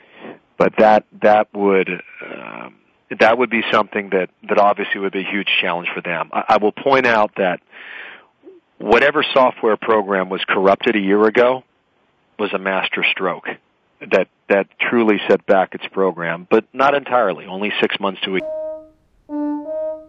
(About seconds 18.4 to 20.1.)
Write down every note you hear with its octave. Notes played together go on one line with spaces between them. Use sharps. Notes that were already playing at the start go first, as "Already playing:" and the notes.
Already playing: D#4
D4
D#4